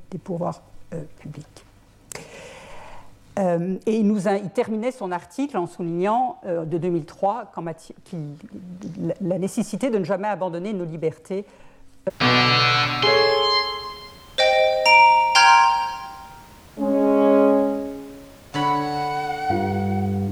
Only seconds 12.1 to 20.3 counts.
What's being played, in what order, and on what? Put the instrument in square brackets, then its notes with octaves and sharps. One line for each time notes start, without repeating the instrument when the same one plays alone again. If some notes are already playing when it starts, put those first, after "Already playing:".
[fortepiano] B1 [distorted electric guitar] D3
[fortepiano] G#4 A4 C#5 [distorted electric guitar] C6
[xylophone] C5 D#5 G5
A#5 D7
G5 A#5 C6 F6 G6 G#6
[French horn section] G#3 C#4
[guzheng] D3 C#5 B5 [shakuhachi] F#5
[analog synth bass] G2 [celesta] F4 F5